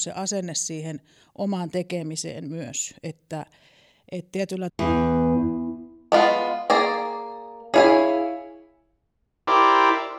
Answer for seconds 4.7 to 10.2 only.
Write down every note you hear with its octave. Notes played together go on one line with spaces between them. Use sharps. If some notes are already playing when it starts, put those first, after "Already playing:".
E2
G#3 B3 F4
A#3 G#4 D5
E4 G#4 C#5 F5 G#5
E4 G4 A#4 C5 D5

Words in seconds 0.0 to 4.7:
se asenne siihen omaan tekemiseen myös, että et tietyllä